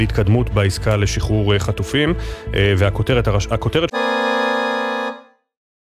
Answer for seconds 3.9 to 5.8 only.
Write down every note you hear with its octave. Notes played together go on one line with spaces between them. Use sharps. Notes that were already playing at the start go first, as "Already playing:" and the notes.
A#3 C4 B4 D5 G#5 D#6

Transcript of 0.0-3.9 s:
התקדמות בעסקה לשחרור uh, חטופים, uh, והכותרת